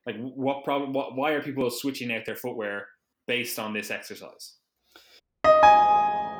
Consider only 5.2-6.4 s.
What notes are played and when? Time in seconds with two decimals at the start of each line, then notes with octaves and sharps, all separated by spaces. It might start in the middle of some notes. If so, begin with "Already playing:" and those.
5.44 D#5
5.63 G#5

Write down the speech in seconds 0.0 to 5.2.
Like what problem? What, why are people switching out their footwear based on this exercise?